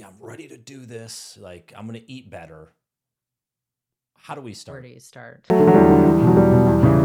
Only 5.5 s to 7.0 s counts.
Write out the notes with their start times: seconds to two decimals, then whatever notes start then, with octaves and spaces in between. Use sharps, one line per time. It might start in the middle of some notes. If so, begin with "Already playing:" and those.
Already playing: F#3 A3
5.59 D3
5.67 F#3
5.74 E2 G3
5.90 D3
6.05 E2
6.21 B2
6.27 F#3
6.36 E2 G3
6.51 B2
6.67 E2
6.83 C#3 E3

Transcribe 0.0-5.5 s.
I'm ready to do this. Like, I'm going to eat better. How do we start? Where do you start?